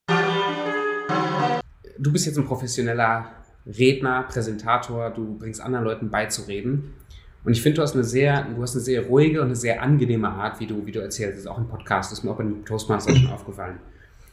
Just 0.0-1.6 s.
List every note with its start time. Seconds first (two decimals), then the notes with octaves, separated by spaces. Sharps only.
0.08 E3 F#4 G4
0.23 G3 B4
0.48 D4
0.66 G#4
1.09 D3 F#3 C4
1.38 C#3 A#3